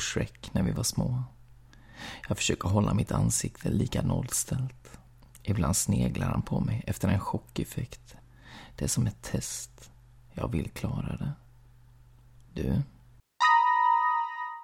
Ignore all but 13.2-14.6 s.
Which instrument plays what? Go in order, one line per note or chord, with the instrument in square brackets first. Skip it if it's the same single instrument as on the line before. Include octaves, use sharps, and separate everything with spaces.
[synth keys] A#5 B5 D#6 A#6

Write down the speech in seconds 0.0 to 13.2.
Shrek när vi var små. Jag försöker hålla mitt ansikte lika nollställt. Ibland sneglar han på mig efter en chockeffekt. Det är som ett test. Jag vill klara det. Du,